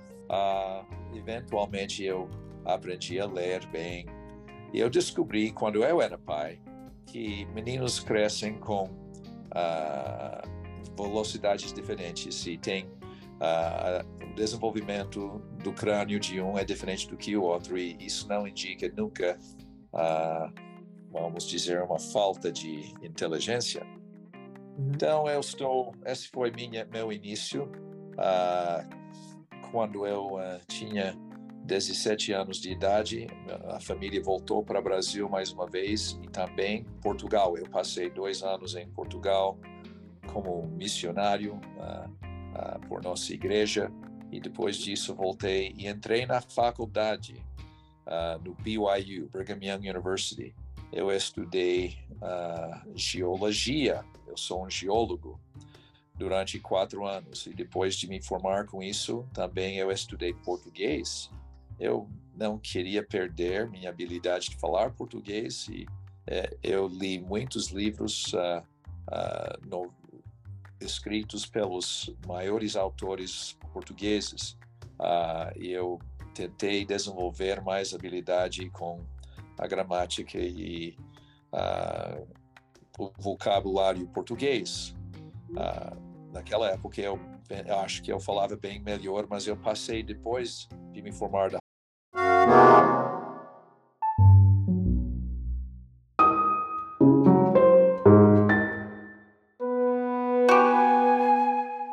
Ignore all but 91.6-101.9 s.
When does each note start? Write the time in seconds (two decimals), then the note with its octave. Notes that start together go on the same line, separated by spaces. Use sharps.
92.15 F#2 F#4 F5
92.45 C3 E3 F#3 G#3 A#3 B3
94.02 A5
94.18 G2
94.68 F#3
94.85 B1
96.19 D#6
97.01 C#3
97.26 F#3
97.55 C5
98.06 G#2
98.49 A6
99.62 B3 B4
100.49 F#4 G4 G#5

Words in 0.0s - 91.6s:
Uh, eventualmente eu aprendi a ler bem. E eu descobri quando eu era pai que meninos crescem com uh, velocidades diferentes e tem uh, o desenvolvimento do crânio de um é diferente do que o outro e isso não indica nunca, uh, vamos dizer, uma falta de inteligência. Uhum. Então eu estou, esse foi minha meu início quando eu tinha 17 anos de idade, a família voltou para o Brasil mais uma vez e também Portugal. Eu passei dois anos em Portugal como missionário uh, uh, por nossa igreja e depois disso voltei e entrei na faculdade uh, no BYU, Brigham Young University. Eu estudei geologia, eu sou um geólogo durante quatro anos e depois de me formar com isso também eu estudei português eu não queria perder minha habilidade de falar português e é, eu li muitos livros uh, uh, no, escritos pelos maiores autores portugueses uh, e eu tentei desenvolver mais habilidade com a gramática e o vocabulário português. naquela época eu, eu acho que eu falava bem melhor, mas eu passei depois de me formar da